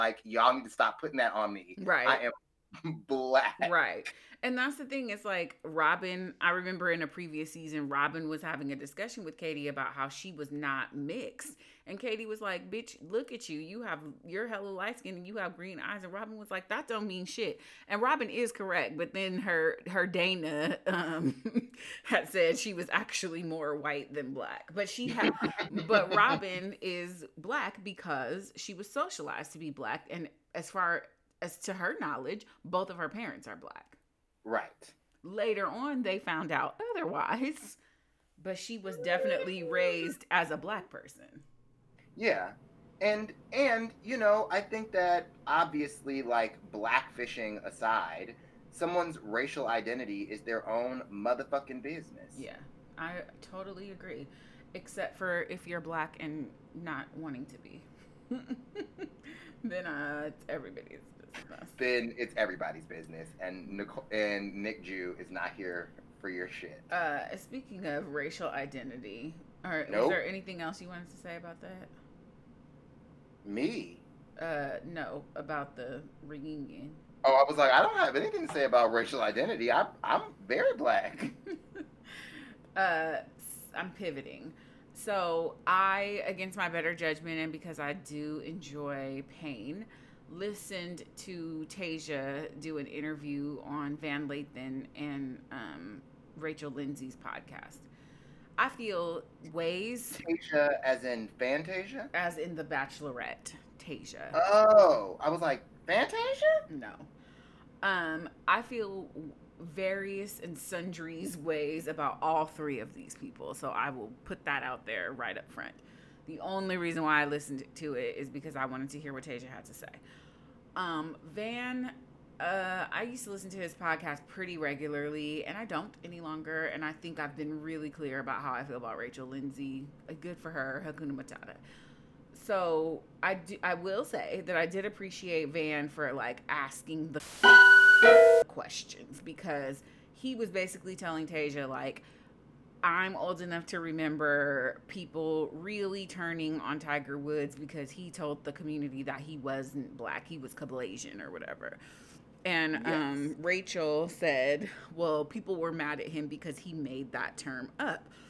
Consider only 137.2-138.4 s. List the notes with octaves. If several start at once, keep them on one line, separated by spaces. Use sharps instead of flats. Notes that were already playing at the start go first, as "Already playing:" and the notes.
G4 B5 F#6
A#4 B4 E5